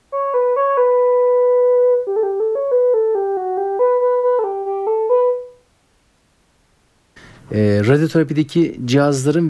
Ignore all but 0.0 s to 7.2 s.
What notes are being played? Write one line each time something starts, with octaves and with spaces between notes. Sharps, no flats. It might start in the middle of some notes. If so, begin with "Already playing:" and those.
C#5
B4
C#5
B4
G4
A4
G4
A4
C#5
B4
A4
G4
F#4
G4
B4
B4
B4
A4
G4
G4
A4
B4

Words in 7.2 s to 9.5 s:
E, radyoterapideki cihazların